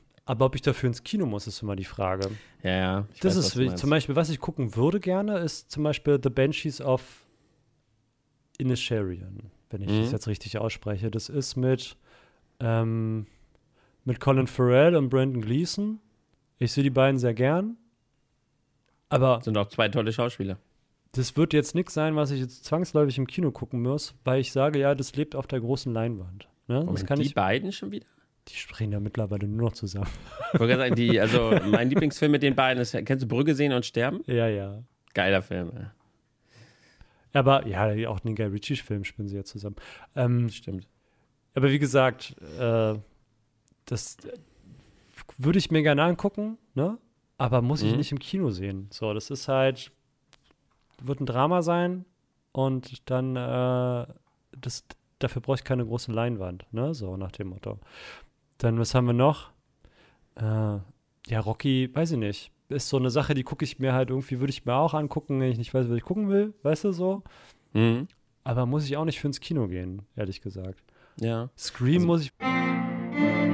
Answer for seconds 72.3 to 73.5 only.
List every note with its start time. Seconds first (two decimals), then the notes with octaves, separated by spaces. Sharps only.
72.42 A#2 F3 C4
73.15 A2 F3 D4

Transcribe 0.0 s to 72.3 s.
aber ob ich dafür ins Kino muss, ist immer die Frage. Ja, ja. Das weiß, ist zum Beispiel, was ich gucken würde gerne, ist zum Beispiel The Banshees of Inisherin, wenn ich Mhm. das jetzt richtig ausspreche. Das ist mit, ähm, mit Colin Farrell und Brandon Gleeson. Ich sehe die beiden sehr gern. Aber Sind auch zwei tolle Schauspieler. das wird jetzt nichts sein, was ich jetzt zwangsläufig im Kino gucken muss, weil ich sage, ja, das lebt auf der großen Leinwand. Ne? Das Und kann die ich, beiden schon wieder? die sprechen ja mittlerweile nur noch zusammen. Ich wollte gerade sagen, die, also mein Lieblingsfilm mit den beiden ist, kennst du Brügge sehen und sterben? ja, ja. Geiler Film, ja. Aber ja, auch den Guy Ritchie-Film spielen sie ja zusammen. Ähm, Stimmt. Aber wie gesagt, äh, das würde ich mir gerne angucken, ne? Aber muss ich Mhm. nicht im Kino sehen. So, das ist halt, wird ein Drama sein und dann, äh, das, dafür brauche ich keine große Leinwand, ne? So nach dem Motto. Dann, was haben wir noch? Äh, ja, Rocky, weiß ich nicht. Ist so eine Sache, die gucke ich mir halt irgendwie, würde ich mir auch angucken, wenn ich nicht weiß, was ich gucken will, weißt du so? Mhm. Aber muss ich auch nicht für ins Kino gehen, ehrlich gesagt. Ja. Scream Also- muss ich